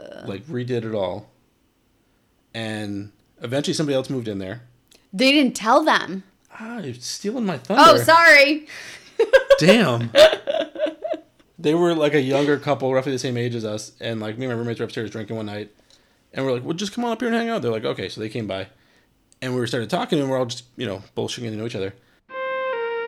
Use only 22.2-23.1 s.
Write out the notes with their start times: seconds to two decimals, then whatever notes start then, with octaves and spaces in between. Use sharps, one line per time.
22.32 C5
22.73 A#4